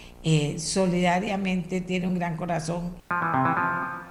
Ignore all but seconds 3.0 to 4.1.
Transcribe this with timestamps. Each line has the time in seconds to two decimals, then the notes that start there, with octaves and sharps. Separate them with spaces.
3.11 F3
3.22 E3
3.34 C3
3.45 E3
3.57 F3